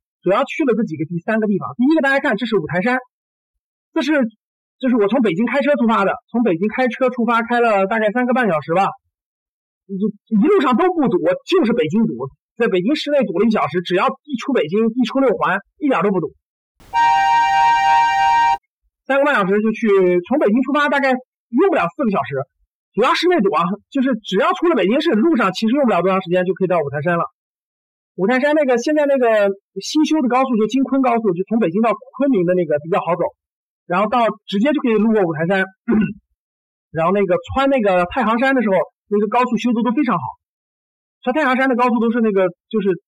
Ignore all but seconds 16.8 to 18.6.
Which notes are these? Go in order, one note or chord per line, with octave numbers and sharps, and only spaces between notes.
G5 A#5